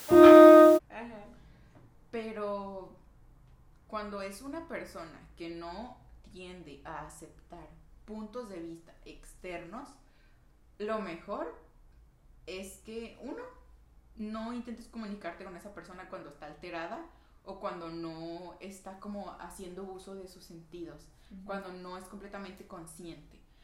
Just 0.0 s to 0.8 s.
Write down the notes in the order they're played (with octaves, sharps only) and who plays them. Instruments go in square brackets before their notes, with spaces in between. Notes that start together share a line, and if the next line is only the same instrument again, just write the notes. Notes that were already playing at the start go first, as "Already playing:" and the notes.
[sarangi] D#4 [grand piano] F4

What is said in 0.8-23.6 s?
Ajá. Pero cuando es una persona que no tiende a aceptar puntos de vista externos, lo mejor es que uno, no intentes comunicarte con esa persona cuando está alterada o cuando no está como haciendo uso de sus sentidos, cuando no es completamente consciente.